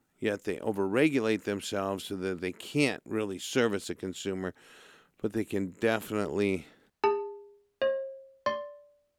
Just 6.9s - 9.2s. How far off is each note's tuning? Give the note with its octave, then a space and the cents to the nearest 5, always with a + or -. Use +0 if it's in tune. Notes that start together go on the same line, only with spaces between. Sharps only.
G#4 -35 A5 +0
C5 +45 D#5 +0
D5 -15 C6 +0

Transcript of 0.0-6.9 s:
Yet they overregulate themselves so that they can't really service the consumer, but they can definitely